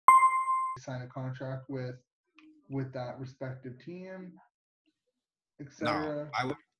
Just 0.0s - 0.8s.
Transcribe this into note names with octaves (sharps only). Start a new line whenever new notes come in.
C6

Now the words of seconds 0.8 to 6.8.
sign a contract with with that respective team, etc No. I would,